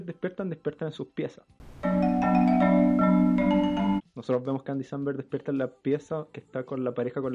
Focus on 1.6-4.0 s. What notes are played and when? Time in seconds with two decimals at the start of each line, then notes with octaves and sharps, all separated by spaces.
1.83 F#3 B3 D4 D5
2.02 F#5
2.22 F#3 B3 D4 G5
2.35 F#5
2.48 E5
2.60 F#3 B3 D4 D5
2.99 F#3 B3 D4
3.38 G3 D4 D5
3.51 A5
3.63 A5
3.77 G3 D4 A5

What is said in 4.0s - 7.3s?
Nosotros vemos que Andy Samberg despierta en la pieza que está con la pareja con